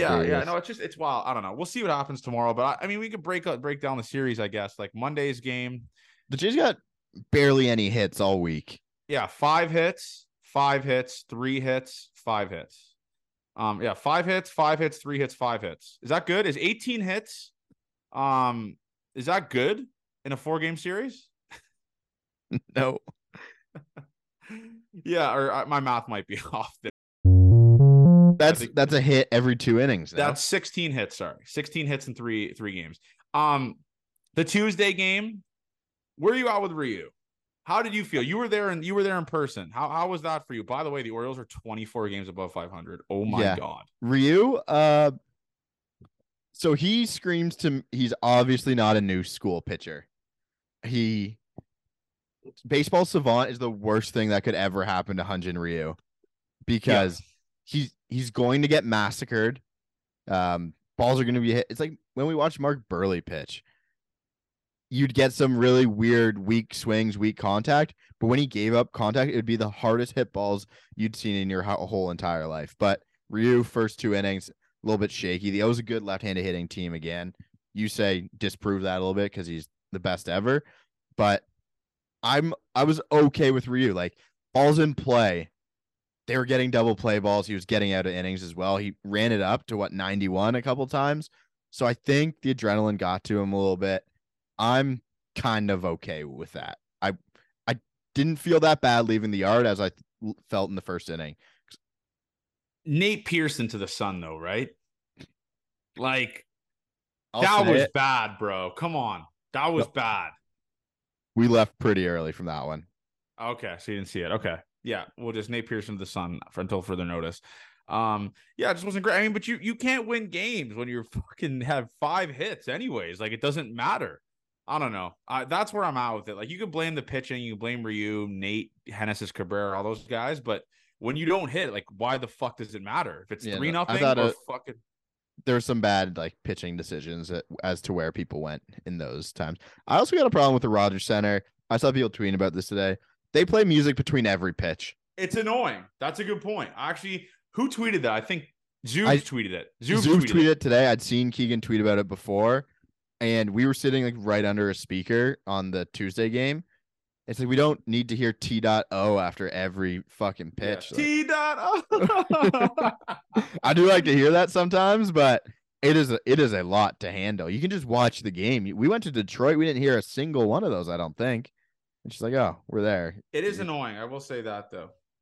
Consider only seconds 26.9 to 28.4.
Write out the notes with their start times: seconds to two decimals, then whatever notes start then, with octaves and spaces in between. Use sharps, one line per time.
27.25 F#2
27.52 A#2
27.79 C#3
28.05 F3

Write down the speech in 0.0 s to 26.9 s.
yeah, yeah. Darius. No, it's just it's wild. I don't know. We'll see what happens tomorrow. But I, I mean, we could break up break down the series. I guess like Monday's game. The Jays got barely any hits all week. Yeah, five hits, five hits, three hits, five hits. Um, yeah, five hits, five hits, three hits, five hits. Is that good? Is 18 hits? Um, is that good in a four game series? No, Yeah, or uh, my math might be off there.